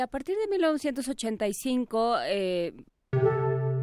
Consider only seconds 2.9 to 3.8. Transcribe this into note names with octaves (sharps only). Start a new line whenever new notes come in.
C3 G4
A4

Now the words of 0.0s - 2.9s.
a partir de 1985, eh,